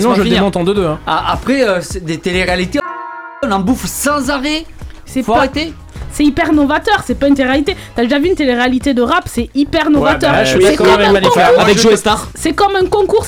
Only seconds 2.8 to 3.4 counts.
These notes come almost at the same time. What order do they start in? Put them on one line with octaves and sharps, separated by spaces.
F4 E4 A#4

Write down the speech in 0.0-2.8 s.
sinon je le démonte en deux-deux. hein. Ah, Après, euh, c'est des téléréalités,